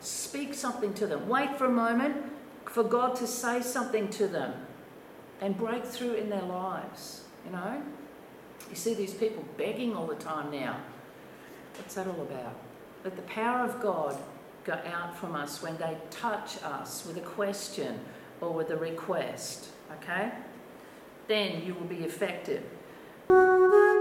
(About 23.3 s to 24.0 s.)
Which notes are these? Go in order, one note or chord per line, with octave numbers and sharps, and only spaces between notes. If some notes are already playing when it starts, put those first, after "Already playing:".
Already playing: F#4
G#4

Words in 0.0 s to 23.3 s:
Speak something to them. Wait for a moment for God to say something to them and break through in their lives. You know? You see these people begging all the time now. What's that all about? Let the power of God go out from us when they touch us with a question or with a request. okay? Then you will be effective.